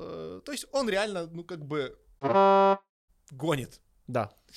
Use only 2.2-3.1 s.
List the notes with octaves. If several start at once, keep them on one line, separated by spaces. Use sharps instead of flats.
C#3
A#2
G3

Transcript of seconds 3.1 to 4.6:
гонит. Да.